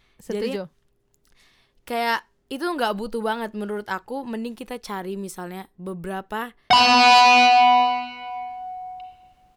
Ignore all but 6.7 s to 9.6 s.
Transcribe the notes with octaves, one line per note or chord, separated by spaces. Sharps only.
F#5 B5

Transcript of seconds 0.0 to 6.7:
Setuju Kayak itu nggak butuh banget menurut aku. Mending kita cari misalnya beberapa